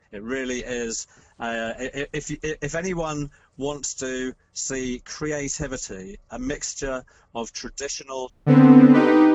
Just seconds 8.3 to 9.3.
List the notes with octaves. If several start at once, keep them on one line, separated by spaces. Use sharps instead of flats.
D3 B3 C4
D#4 G4 B4